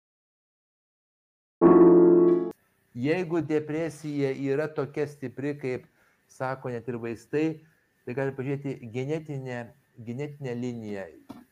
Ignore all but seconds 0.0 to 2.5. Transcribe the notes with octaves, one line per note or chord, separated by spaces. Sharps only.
F3 A3 C#4 D#4 E4 F#4